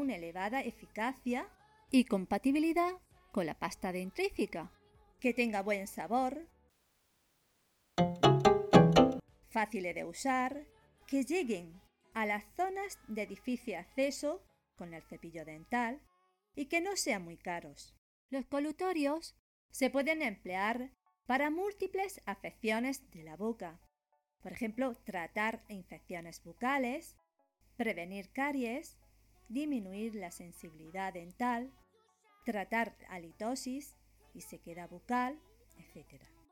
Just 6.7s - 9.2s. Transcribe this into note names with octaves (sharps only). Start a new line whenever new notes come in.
F3
C#3 E4 F#4 G#4
G#3 G4
B1 E3 G#3 D4 C#5 G5
B3 C4 D4 E4 A4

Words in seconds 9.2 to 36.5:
fáciles de usar, que lleguen a las zonas de difícil acceso con el cepillo dental y que no sean muy caros. Los colutorios se pueden emplear para múltiples afecciones de la boca. Por ejemplo, tratar infecciones bucales, prevenir caries, disminuir la sensibilidad dental, tratar halitosis y sequedad bucal, etc.